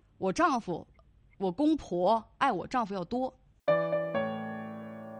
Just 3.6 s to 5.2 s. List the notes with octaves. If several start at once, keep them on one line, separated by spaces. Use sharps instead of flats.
E3 D5
D5
A2 C#5